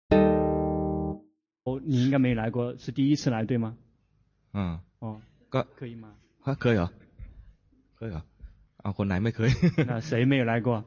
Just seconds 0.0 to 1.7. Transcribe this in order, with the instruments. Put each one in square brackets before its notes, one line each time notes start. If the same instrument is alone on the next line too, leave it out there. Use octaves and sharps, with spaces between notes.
[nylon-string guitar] D#2 G3 D#4 A4 D#5